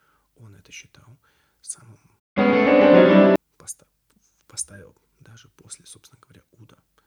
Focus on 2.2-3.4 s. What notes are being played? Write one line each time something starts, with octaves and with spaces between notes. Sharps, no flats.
G#3 B3 C#4
A3
G#3 C4 D4
G3 C4 D4
F#3 C#4 D#4
G3 D4 E4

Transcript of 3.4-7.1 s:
постав, поставил даже после, собственно говоря, уда.